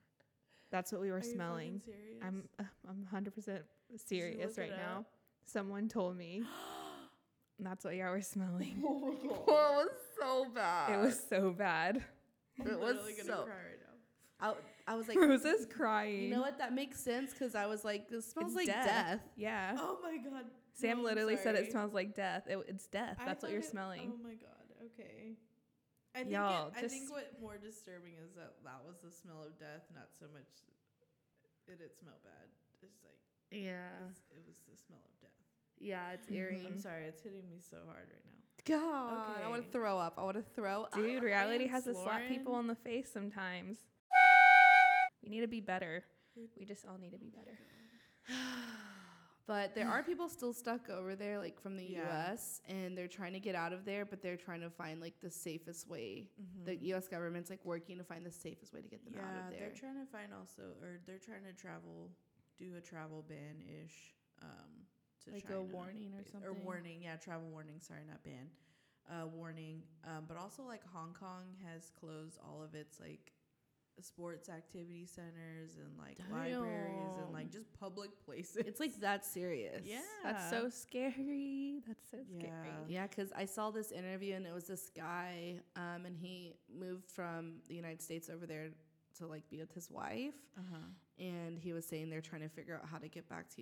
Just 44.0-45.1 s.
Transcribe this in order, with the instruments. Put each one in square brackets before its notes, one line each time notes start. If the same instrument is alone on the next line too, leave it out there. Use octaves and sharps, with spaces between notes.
[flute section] F#5 G5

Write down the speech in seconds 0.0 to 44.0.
That's what we were Are you smelling. serious? I'm uh, I'm 100% serious right now. Someone told me. And that's what y'all were smelling. Oh, it was so bad. it was so bad. I'm it was gonna so- cry right now. I, I was like, Rose is mm, crying. you know what? That makes sense because I was like, this smells It's like death. Yeah. Oh my god. Sam No, literally said it smells like death. It, it's death. That's what you're it- smelling. Oh my god. Okay. I think Y'all, it, I think what more disturbing is that that was the smell of death, not so much it it smelled bad. It's like Yeah, it was the smell of death. Yeah, it's Mm-hmm. eerie. I'm sorry, it's hitting me so hard right now. God, I want to throw up. I want to throw up. Dude, reality Thanks, has to slap people in the face sometimes.